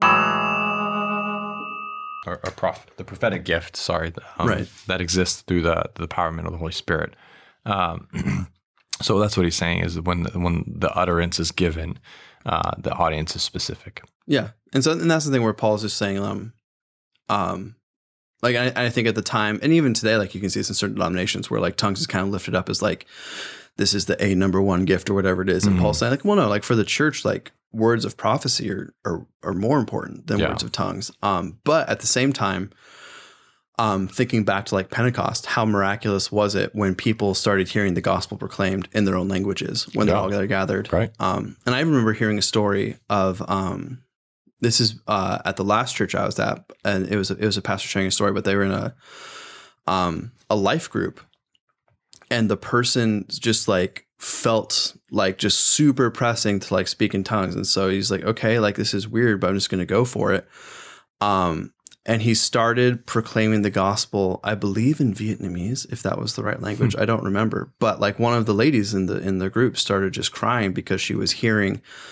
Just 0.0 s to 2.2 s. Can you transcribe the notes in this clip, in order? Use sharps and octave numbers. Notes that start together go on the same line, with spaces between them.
A2 E3 F#3 G#3 D6 D#6 E7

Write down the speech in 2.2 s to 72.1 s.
or, or prof, the prophetic gift, sorry, um, Right. that exists through the the empowerment of the Holy Spirit. Um, so that's what he's saying is when the, when the utterance is given, uh, the audience is specific. Yeah, and so and that's the thing where Paul's just saying, um, um, like I, I think at the time, and even today, like you can see this in certain denominations where like tongues is kind of lifted up as like this is the a number one gift or whatever it is, and Mhm. Paul's saying like, well, no, like for the church, like words of prophecy are are, are more important than Yeah. words of tongues. Um, but at the same time. Um, thinking back to like Pentecost, how miraculous was it when people started hearing the gospel proclaimed in their own languages when they're all gathered? Right. Um, and I remember hearing a story of um, this is uh, at the last church I was at, and it was a, it was a pastor sharing a story, but they were in a um, a life group, and the person just like felt like just super pressing to like speak in tongues, and so he's like, okay, like this is weird, but I'm just gonna go for it. Um, and he started proclaiming the gospel, I believe in Vietnamese, if that was the right language. I don't remember, but like one of the ladies in the in the group started just crying because she was hearing